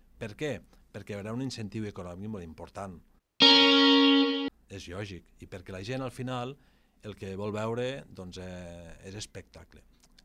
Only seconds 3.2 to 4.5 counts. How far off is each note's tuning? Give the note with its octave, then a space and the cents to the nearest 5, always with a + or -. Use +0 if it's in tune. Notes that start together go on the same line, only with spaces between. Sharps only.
C#4 +0 A#4 +0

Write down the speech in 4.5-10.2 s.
és lògic, i perquè la gent al final el que vol veure doncs, eh, és espectacle.